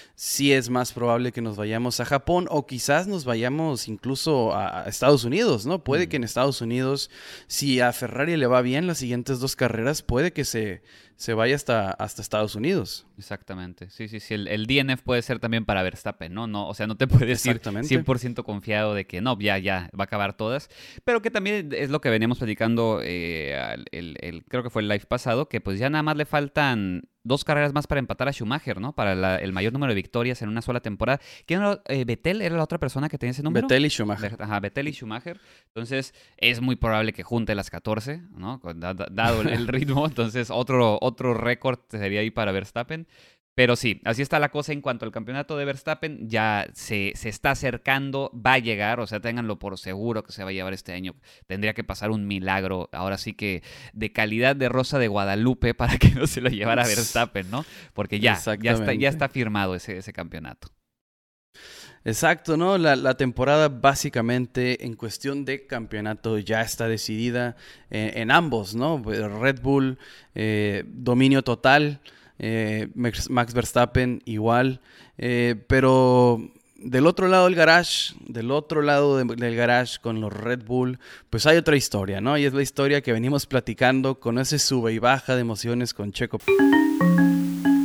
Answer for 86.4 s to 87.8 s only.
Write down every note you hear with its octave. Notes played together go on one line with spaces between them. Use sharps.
G4
C#4
D#4
F3
C#4
C#4